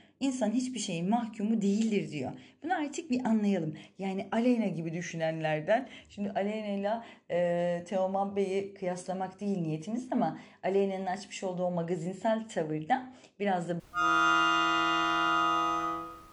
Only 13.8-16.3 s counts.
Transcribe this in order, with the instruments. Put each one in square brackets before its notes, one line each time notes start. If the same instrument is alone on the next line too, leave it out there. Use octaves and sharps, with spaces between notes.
[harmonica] E3 F5 D#6